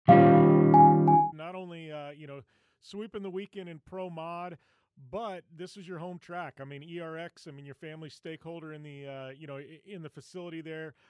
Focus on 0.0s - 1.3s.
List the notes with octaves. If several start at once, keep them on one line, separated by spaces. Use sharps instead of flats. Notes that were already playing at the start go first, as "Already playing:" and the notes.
D#3 G3 C#4 F4 F5
G#5
G#5